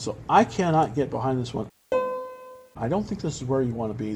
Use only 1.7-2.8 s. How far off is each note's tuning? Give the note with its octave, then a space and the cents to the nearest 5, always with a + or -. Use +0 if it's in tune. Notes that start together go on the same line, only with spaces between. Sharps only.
C5 -45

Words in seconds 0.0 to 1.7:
So I cannot get behind this one.